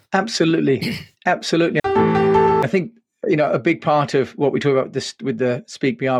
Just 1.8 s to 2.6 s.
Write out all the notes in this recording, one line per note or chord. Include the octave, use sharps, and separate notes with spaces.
G4
A2 E3 A4
G4
A4
A4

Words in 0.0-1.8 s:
Absolutely. Absolutely.